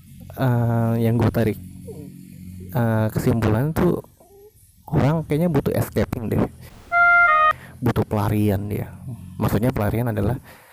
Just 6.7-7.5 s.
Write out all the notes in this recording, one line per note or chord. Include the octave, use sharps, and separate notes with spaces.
F5
D#5